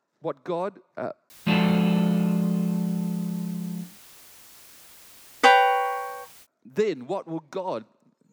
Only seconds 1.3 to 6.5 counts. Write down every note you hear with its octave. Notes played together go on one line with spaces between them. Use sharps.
F3 G#3 D4 F4 F#4 A4
B4 C#5 G5 A#5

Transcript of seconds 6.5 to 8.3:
then what will God,